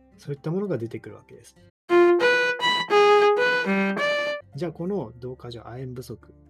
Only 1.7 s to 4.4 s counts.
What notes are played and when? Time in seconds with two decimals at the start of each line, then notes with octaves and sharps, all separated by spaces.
1.90 F4
2.21 B4
2.61 B5
2.90 G#4
3.38 B4
3.67 G3
3.99 D5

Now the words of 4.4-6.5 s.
じゃあこの銅過剰亜鉛不足